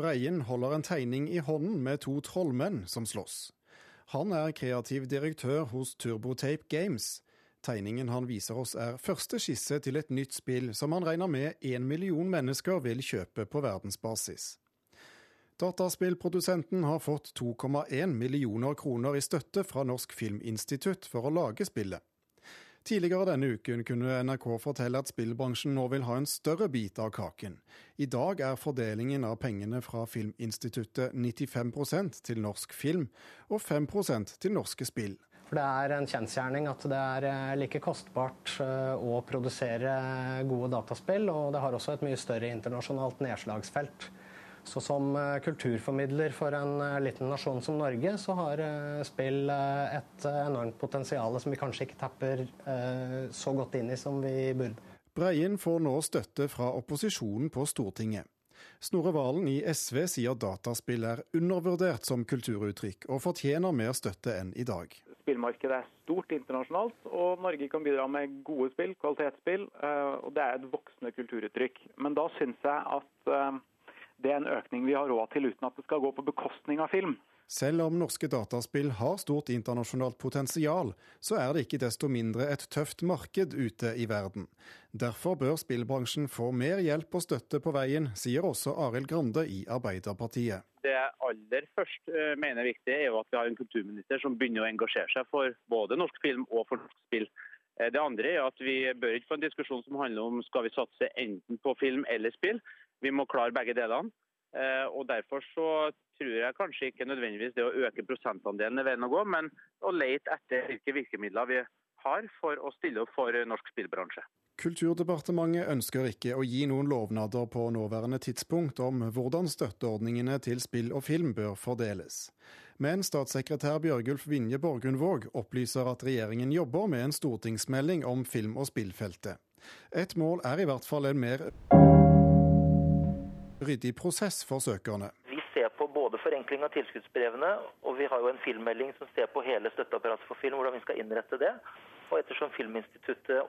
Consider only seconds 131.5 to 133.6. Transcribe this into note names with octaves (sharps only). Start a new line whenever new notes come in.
E2 D#3 G3 C#4 C#5 F5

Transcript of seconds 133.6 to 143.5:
ryddig prosess for søkerne. Vi ser på både forenkling av tilskuddsbrevene, og vi har jo en filmmelding som ser på hele støtteapparatet for film, hvordan vi skal innrette det. Og ettersom Filminstituttet